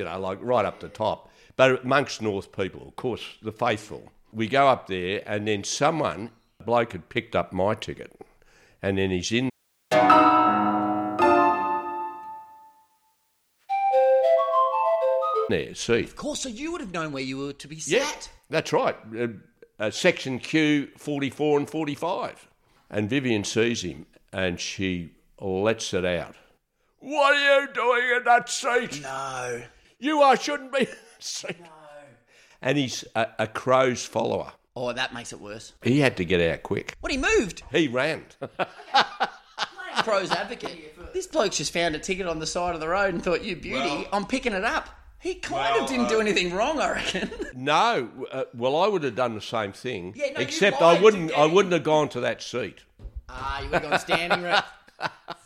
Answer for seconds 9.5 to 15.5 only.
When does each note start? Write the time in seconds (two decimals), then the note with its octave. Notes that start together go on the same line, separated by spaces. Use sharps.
9.91 G2 B2 B3 D#4
10.10 D#4 A#5 B5 E6
10.47 G#2
11.19 D4 F4 A5 D#6
11.35 C6
13.69 G5
13.92 C5
14.23 E5
14.38 C#6
14.52 C6
14.72 A5
14.85 E5
15.01 C5
15.21 D#6
15.35 A4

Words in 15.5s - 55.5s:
there, seat. Of course, so you would have known where you were to be sat. Yeah, that's right. Uh, uh, section Q, 44 and 45. And Vivian sees him, and she lets it out. What are you doing in that seat? No. You are shouldn't be seat. No. And he's a, a Crows follower. Oh, that makes it worse. He had to get out quick. What, he moved? He ran. Pro's advocate. This bloke's just found a ticket on the side of the road and thought, you beauty, Well- I'm picking it up. He kind Well, of didn't uh, do anything wrong, I reckon. no, uh, well, I would have done the same thing, Yeah, no, except I wouldn't. I wouldn't have gone to that seat. Ah, you would have gone standing room.